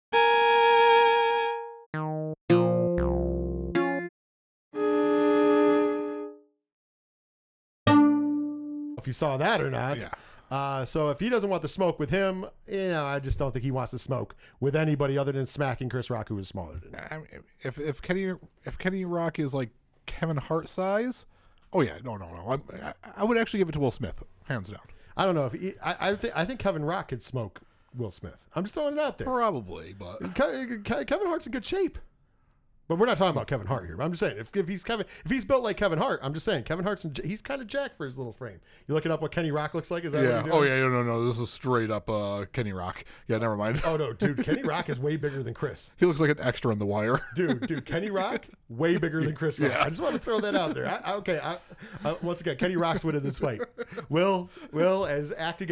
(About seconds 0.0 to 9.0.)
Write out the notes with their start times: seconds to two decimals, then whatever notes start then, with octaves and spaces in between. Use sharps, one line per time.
0.13 A#4 G#5
1.94 D#3
2.50 A#2 F3
2.97 C2
3.75 C#4 F4
4.77 D4 G#4
7.87 D4